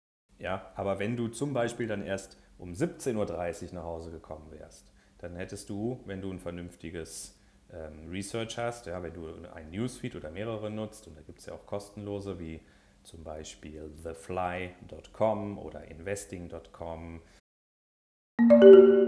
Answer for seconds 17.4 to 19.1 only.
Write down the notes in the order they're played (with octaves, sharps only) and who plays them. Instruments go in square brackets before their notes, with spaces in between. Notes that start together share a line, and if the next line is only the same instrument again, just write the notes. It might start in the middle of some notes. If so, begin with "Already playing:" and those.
[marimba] A#3
D5
G4
F#4